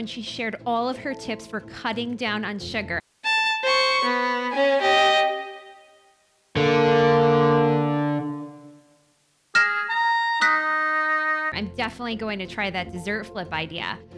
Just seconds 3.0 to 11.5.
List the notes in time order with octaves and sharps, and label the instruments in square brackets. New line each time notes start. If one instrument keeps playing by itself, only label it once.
[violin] A5
C5 C#6
B3
C#4 G#5
G4 D#5
[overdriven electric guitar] D3 [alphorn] A#3
[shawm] G#4 [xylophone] F6 A#6 E7
[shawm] A#5
[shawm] D#4 [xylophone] D#6 F#6 B6